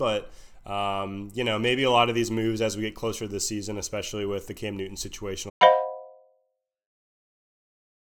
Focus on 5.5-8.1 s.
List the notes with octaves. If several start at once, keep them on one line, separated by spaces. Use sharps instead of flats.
C5 D#5 F5 F#5 B5